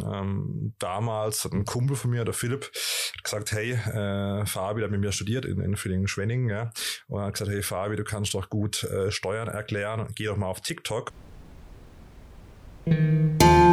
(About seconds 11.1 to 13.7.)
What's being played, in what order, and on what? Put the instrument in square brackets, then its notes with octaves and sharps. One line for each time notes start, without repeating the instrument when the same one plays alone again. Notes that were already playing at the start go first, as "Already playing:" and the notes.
[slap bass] D#3 E3
[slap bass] D#2 [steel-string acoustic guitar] F3